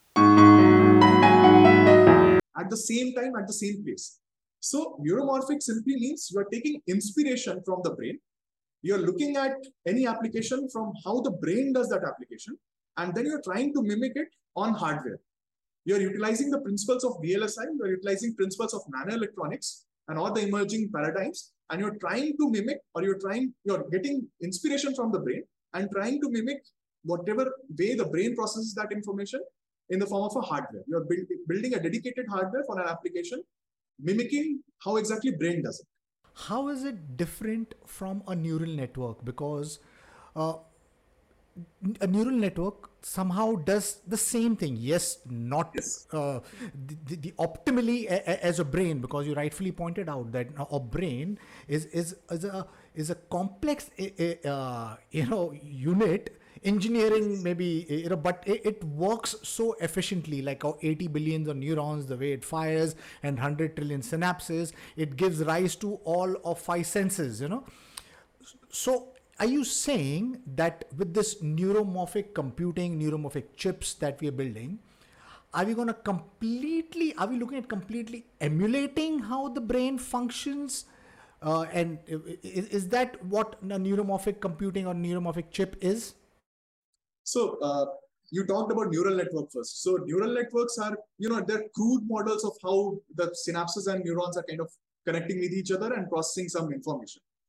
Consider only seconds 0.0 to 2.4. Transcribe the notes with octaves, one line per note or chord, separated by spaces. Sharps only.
G#2 C#6
G#2 C#6
F#3
G#2
F#3 B5
F#3 G#5
G#2 F#5
G#2 E5
F#3 D#5
E2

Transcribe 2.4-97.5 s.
at the same time at the same place. So neuromorphic simply means you are taking inspiration from the brain. you're looking at any application from how the brain does that application, and then you're trying to mimic it on hardware. You're utilizing the principles of VLSI, you're utilizing principles of nanoelectronics and all the emerging paradigms, and you're trying to mimic or you're trying, you're getting inspiration from the brain and trying to mimic whatever way the brain processes that information in the form of a hardware. You're build, building a dedicated hardware for an application, mimicking how exactly brain does it. How is it different from a neural network? Because uh, a neural network somehow does the same thing. Yes not yes. Uh, the, the, optimally a, a, as a brain because you rightfully pointed out that a brain is is, is a is a complex uh, you know unit engineering maybe you know but it, it, works so efficiently like 80 billions of neurons the way it fires and 100 trillion synapses it gives rise to all of five senses you know. So are you saying that with this neuromorphic computing neuromorphic chips that we are building are we going to completely are we looking at completely emulating how the brain functions uh, and is, is that what neuromorphic computing or neuromorphic chip is so uh, you talked about neural network first. So neural networks are, you know, they're crude models of how the synapses and neurons are kind of connecting with each other and processing some information.